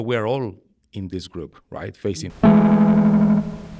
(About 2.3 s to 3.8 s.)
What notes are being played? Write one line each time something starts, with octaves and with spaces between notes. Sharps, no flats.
E3 G#3 A3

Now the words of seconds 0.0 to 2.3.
we're all in this group, right, facing